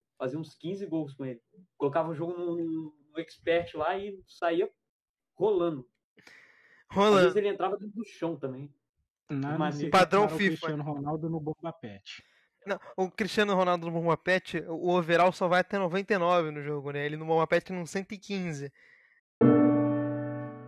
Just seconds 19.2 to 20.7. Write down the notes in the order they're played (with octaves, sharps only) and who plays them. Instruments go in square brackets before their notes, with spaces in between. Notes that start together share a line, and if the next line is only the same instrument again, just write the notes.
[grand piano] B2 A3 D4 A4